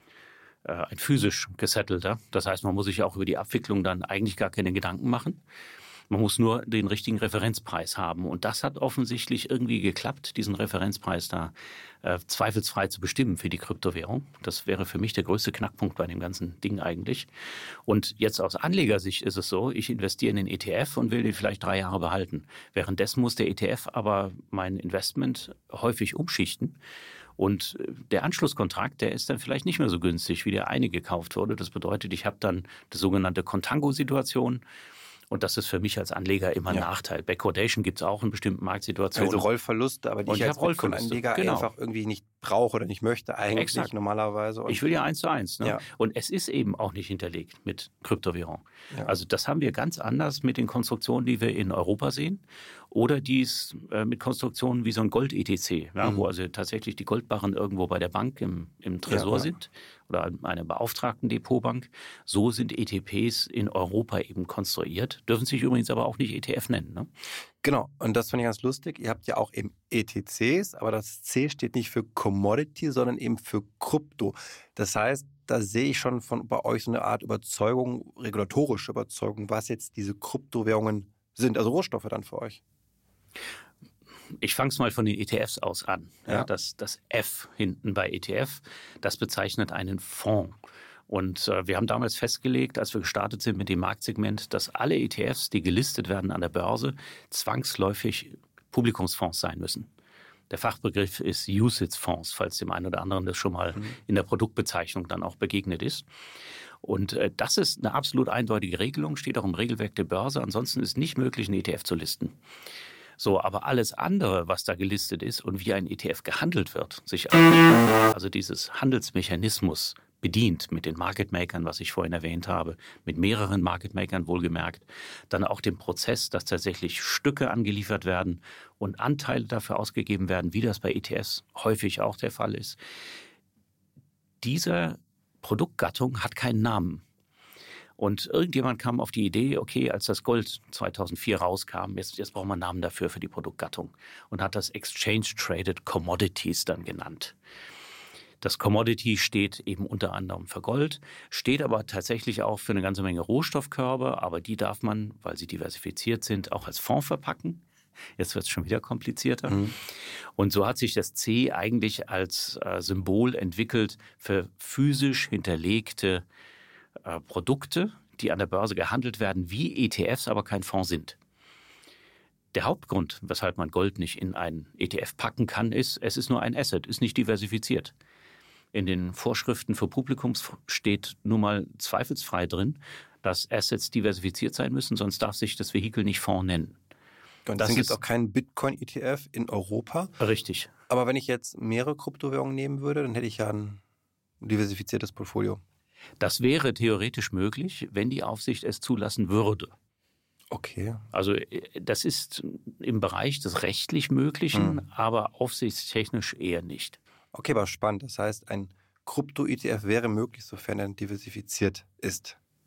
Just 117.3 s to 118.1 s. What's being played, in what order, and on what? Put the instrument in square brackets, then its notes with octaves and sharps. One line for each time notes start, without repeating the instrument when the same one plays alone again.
[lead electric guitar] E3
E3
A#2
A2